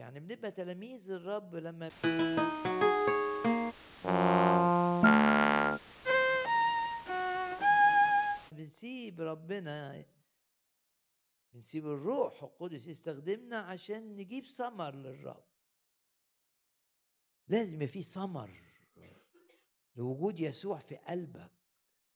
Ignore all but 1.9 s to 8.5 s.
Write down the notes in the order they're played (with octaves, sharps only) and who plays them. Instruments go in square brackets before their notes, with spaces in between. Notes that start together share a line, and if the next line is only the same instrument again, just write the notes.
[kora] E3
E4
D#4
F#3
G#4
C#5
A#3
[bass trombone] F#2 [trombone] F3
[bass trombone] D2 [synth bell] A3 F6
[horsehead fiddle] C5
A#5
F#4
G#5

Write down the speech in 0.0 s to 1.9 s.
يعني بنبقى تلاميذ الرب لما